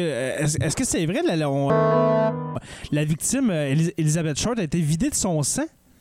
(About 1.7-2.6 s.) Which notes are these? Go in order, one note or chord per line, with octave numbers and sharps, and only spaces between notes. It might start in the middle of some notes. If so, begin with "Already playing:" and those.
Already playing: D#3 A3 B3 D4
B3